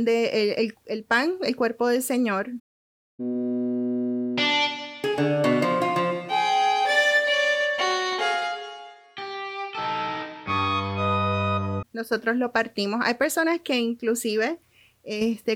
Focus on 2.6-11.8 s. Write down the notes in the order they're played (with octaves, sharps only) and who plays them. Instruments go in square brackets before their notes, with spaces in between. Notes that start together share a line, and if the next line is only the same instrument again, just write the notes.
[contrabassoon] B2
[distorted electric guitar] D4
[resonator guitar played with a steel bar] G#4
D3
B2
F3
F4
F3
[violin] G#4 G5
D5 A6
C#5 D5
F#4
G#4 F5
[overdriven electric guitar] G4
D#4 A4
[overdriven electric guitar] G2 [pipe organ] C#6 D#6
[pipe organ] B4 D#5 D#6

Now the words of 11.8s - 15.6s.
nosotros lo partimos. Hay personas que inclusive este,